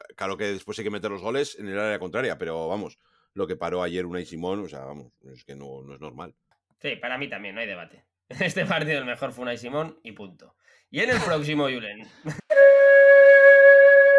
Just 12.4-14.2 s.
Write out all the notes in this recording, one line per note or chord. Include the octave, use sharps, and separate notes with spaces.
D#5
C#5